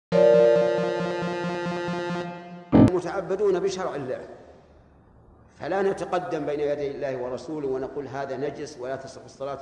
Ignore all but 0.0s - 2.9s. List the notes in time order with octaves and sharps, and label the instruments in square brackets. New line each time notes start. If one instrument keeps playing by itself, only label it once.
[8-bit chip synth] F3 [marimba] A#4 C#5 D5
[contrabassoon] F1 [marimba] A2 C3 D4